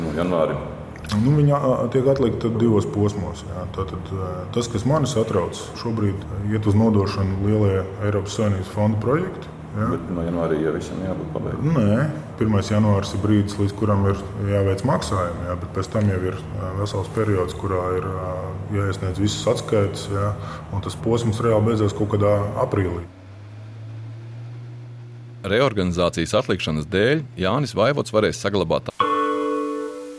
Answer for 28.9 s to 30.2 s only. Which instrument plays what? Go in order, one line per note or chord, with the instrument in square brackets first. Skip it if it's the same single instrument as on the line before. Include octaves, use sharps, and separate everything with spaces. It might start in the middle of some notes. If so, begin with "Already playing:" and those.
[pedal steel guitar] D4 A4 B4 C#6